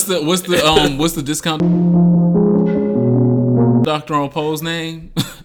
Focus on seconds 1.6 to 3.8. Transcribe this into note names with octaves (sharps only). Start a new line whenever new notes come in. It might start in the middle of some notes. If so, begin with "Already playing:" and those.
Already playing: F3 D#4
F3
F3
F3
G#3
C#4
C#4
B2
C#4
B2
A#3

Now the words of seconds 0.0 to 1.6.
the what's the um what's the discount